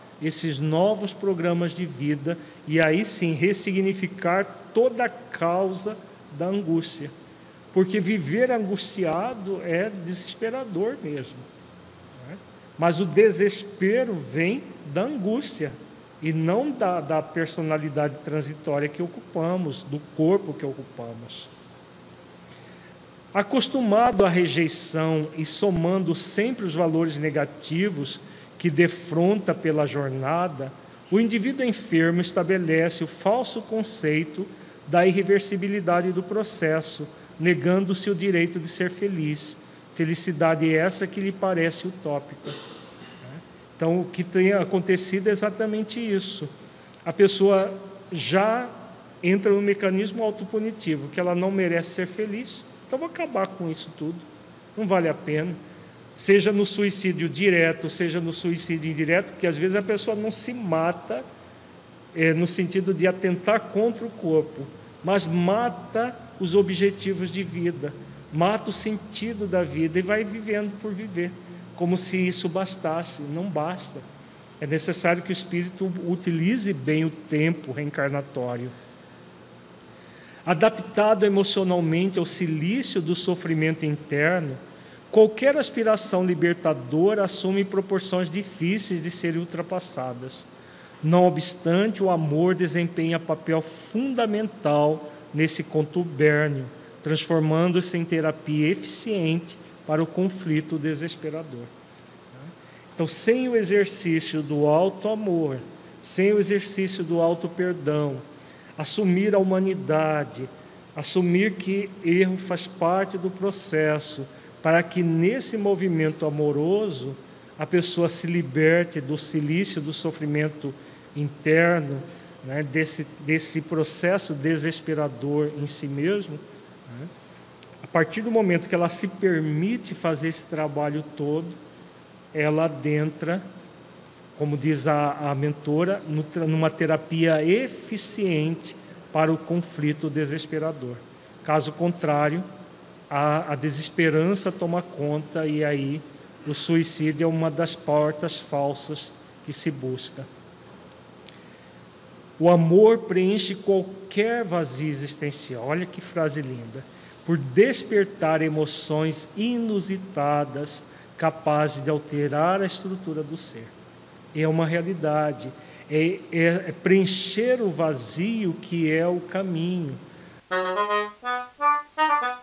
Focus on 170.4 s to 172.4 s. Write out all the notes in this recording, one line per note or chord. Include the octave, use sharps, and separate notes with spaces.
F#3
F#3
G#3
G#3
B3
D4
D#4
D4
B3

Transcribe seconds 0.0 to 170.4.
esses novos programas de vida e aí sim ressignificar toda a causa da angústia. Porque viver angustiado é desesperador mesmo. Né? Mas o desespero vem da angústia. e não da, da personalidade transitória que ocupamos, do corpo que ocupamos. Acostumado à rejeição e somando sempre os valores negativos que defronta pela jornada, o indivíduo enfermo estabelece o falso conceito da irreversibilidade do processo, negando-se o direito de ser feliz. Felicidade essa que lhe parece utópica. Então, o que tem acontecido é exatamente isso. A pessoa já entra no mecanismo autopunitivo, que ela não merece ser feliz, então vou acabar com isso tudo. Não vale a pena. Seja no suicídio direto, seja no suicídio indireto, porque às vezes a pessoa não se mata é, no sentido de atentar contra o corpo, mas mata os objetivos de vida, mata o sentido da vida e vai vivendo por viver, como se isso bastasse. Não basta. É necessário que o espírito utilize bem o tempo reencarnatório adaptado emocionalmente ao silício do sofrimento interno, qualquer aspiração libertadora assume proporções difíceis de serem ultrapassadas. Não obstante, o amor desempenha papel fundamental nesse contubérnio, transformando-se em terapia eficiente para o conflito desesperador. Então, sem o exercício do alto amor, sem o exercício do alto perdão, assumir a humanidade, assumir que erro faz parte do processo, para que nesse movimento amoroso a pessoa se liberte do silício do sofrimento interno, né, desse, desse processo desesperador em si mesmo. Né? A partir do momento que ela se permite fazer esse trabalho todo, ela adentra como diz a, a mentora, numa terapia eficiente para o conflito desesperador. Caso contrário, a, a desesperança toma conta e aí o suicídio é uma das portas falsas que se busca. O amor preenche qualquer vazio existencial. Olha que frase linda. Por despertar emoções inusitadas capazes de alterar a estrutura do ser é uma realidade, é, é, é preencher o vazio que é o caminho,